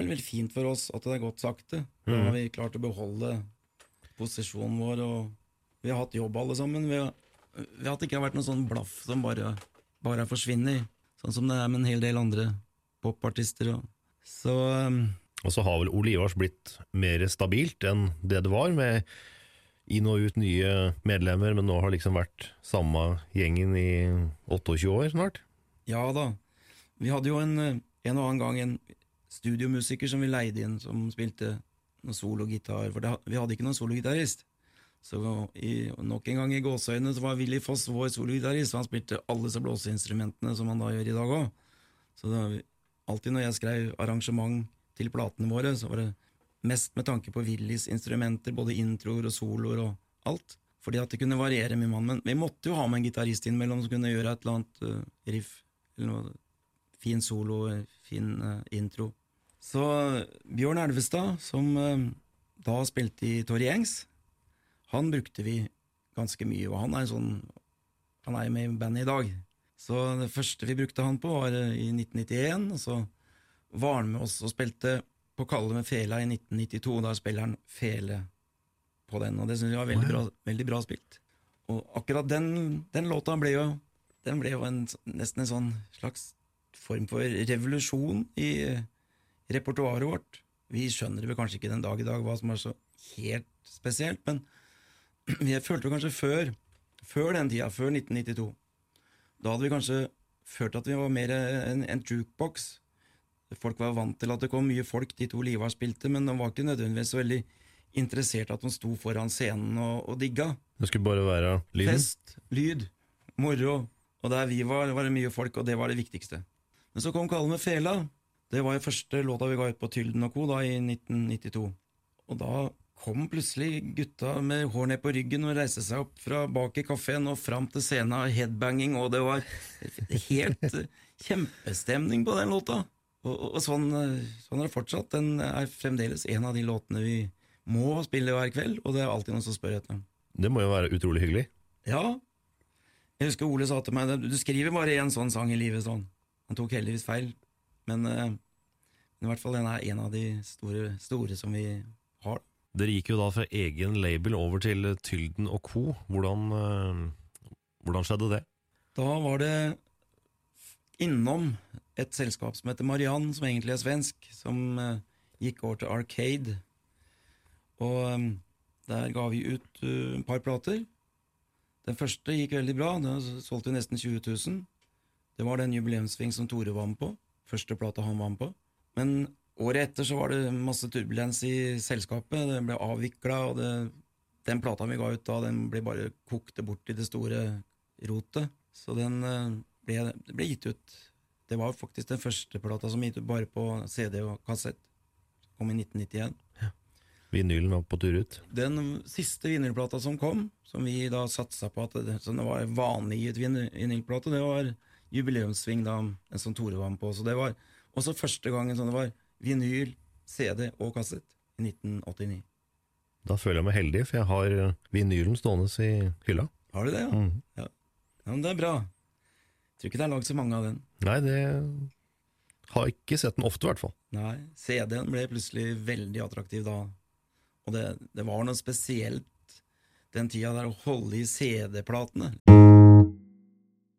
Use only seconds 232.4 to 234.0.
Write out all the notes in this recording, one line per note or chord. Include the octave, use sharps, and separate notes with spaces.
G#2